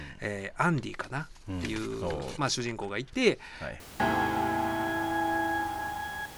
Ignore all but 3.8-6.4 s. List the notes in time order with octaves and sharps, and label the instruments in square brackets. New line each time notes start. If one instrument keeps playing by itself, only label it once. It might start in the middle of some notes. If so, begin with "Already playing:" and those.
[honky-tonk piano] D#2 [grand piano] G#2 C3 A3 [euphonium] E4 [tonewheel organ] G#5